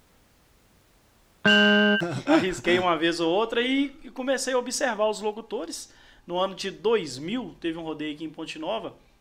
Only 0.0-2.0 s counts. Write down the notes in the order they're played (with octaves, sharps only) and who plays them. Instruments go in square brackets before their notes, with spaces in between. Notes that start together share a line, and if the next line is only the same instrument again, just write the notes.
[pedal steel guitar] G#3 [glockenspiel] G6 F7 F#7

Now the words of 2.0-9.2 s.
Arrisquei uma vez ou outra e comecei a observar os locutores. No ano de 2000, teve um rodeio aqui em Ponte Nova